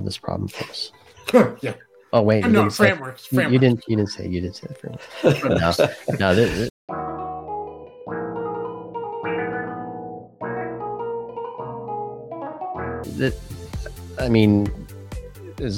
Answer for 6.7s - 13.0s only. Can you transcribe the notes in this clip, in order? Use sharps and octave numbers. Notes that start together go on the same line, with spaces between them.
D#2 D#3 F#3 E4
F#4
E4
F#4
G#4
B4
B4
A#1 G#2 E3 A#3
A#4
G#4
A#4
B4
A#4
G#4
A#4
A#1 G#2 E3 A#3 A#4
B3
B3
B3
B1 A#2 F#3 A#3 D#4
F#4
E4
G#4
A#4
B4
A#4
B4
C#2 B2 A#3 A#4
G#4
E4
C#4
D#4
F#4
E2 B2 F#3 A#3 E4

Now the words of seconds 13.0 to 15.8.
th- th- I mean, as